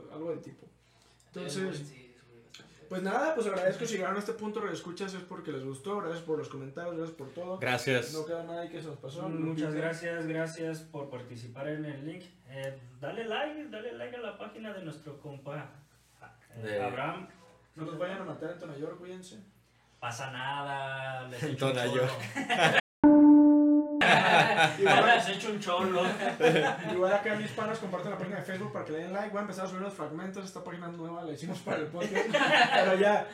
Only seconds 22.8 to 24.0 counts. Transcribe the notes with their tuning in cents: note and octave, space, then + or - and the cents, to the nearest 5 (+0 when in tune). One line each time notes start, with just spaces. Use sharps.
D4 +10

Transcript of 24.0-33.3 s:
Igual les echo un cholo. Igual acá mis panas comparten la página de Facebook para que le den like. Voy a empezar a subir los fragmentos. Esta página nueva la hicimos para el podcast. Pero ya,